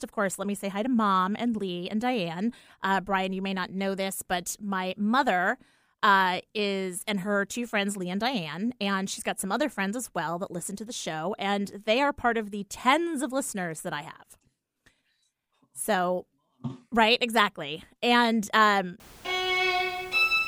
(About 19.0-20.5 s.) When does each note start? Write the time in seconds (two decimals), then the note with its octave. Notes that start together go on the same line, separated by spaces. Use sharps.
19.25 F#4
20.11 E6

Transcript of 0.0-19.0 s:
of course, let me say hi to mom and Lee and Diane. Uh, Brian, you may not know this, but my mother uh, is, and her two friends, Lee and Diane, and she's got some other friends as well that listen to the show, and they are part of the tens of listeners that I have. So, right, exactly. And um,